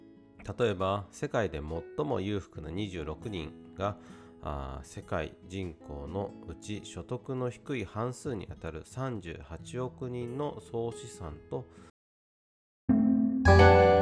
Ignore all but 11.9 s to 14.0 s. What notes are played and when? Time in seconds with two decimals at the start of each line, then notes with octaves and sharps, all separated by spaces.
12.89 A3 C4
13.45 F2 G3 G#5
13.59 D4 B4 F#5